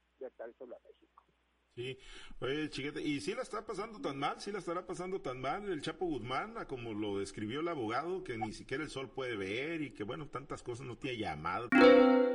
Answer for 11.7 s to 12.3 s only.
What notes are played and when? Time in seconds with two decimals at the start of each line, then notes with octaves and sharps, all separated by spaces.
11.72 C4
11.75 D4
11.78 F4
11.81 B4
11.84 C5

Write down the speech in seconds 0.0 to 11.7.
de traerlo a México. Sí, oye, chiquete, ¿y si la está pasando tan mal? ¿Sí la estará pasando tan mal el Chapo Guzmán, como lo describió el abogado, que ni siquiera el sol puede ver y que, bueno, tantas cosas, no tiene llamadas,